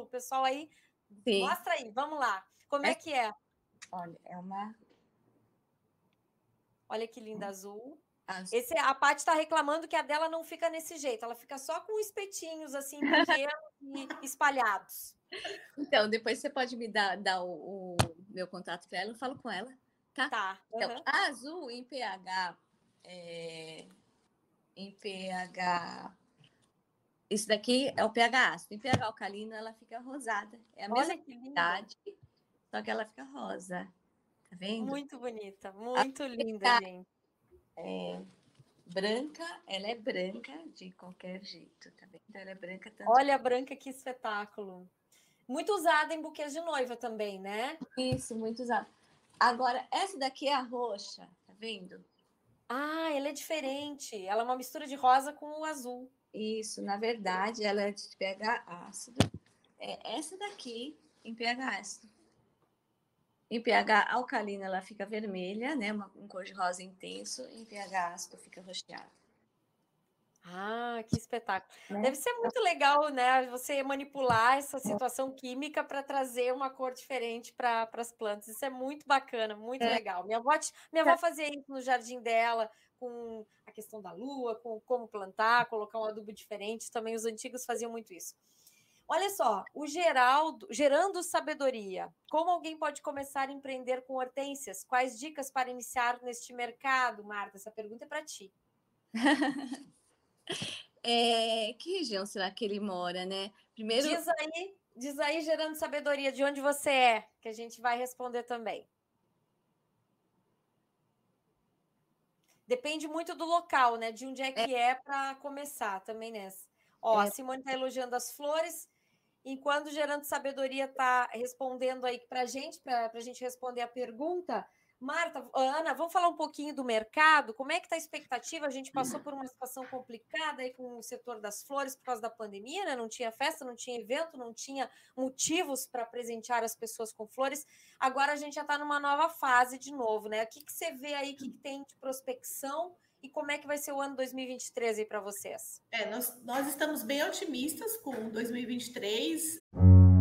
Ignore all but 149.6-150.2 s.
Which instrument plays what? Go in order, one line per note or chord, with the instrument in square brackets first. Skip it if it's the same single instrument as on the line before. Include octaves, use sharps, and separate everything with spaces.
[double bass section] F#2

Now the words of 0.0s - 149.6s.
o pessoal aí. Sim. Mostra aí, vamos lá. Como é, é que é? Olha, é uma. Olha que linda azul. Esse, a Paty está reclamando que a dela não fica nesse jeito, ela fica só com espetinhos assim pequenos e espalhados. Então, depois você pode me dar, dar o, o meu contato para ela, eu falo com ela, tá? Tá. Uhum. Então, a azul em pH, é, em pH, isso daqui é o pH ácido. Em pH alcalino, ela fica rosada. É a Olha mesma qualidade, só que ela fica rosa. Tá vendo? Muito bonita, muito a linda, gente é, branca, ela é branca de qualquer jeito, tá vendo? Ela é branca tanto. Olha a branca, que espetáculo. Muito usada em buquês de noiva também, né? Isso, muito usada. Agora, essa daqui é a roxa, tá vendo? Ah, ela é diferente. Ela é uma mistura de rosa com o azul. Isso, na verdade, ela é de pH ácido. É essa daqui em pH ácido. Em pH alcalino ela fica vermelha, né? Uma, um cor de rosa intenso. Em pH ácido fica roxeada. Ah, que espetáculo. Né? Deve ser muito legal, né? Você manipular essa situação química para trazer uma cor diferente para as plantas. Isso é muito bacana, muito é. legal. Minha avó, minha avó fazia isso no jardim dela, com a questão da lua, com como plantar, colocar um adubo diferente. Também os antigos faziam muito isso. Olha só, o Geraldo, gerando sabedoria. Como alguém pode começar a empreender com hortênsias? Quais dicas para iniciar neste mercado, Marta? Essa pergunta é para ti. é, que região será que ele mora, né? Primeiro. Diz aí, diz aí, gerando sabedoria, de onde você é, que a gente vai responder também. Depende muito do local, né? De onde é que é, é para começar também nessa. Ó, é. a Simone está elogiando as flores. Enquanto Gerando Sabedoria está respondendo aí para a gente, para a gente responder a pergunta, Marta, Ana, vamos falar um pouquinho do mercado. Como é que está a expectativa? A gente passou por uma situação complicada aí com o setor das flores por causa da pandemia, né? Não tinha festa, não tinha evento, não tinha motivos para presentear as pessoas com flores. Agora a gente já está numa nova fase de novo, né? O que, que você vê aí, o que, que tem de prospecção? E como é que vai ser o ano 2023 aí para vocês? É, nós, nós estamos bem otimistas com 2023.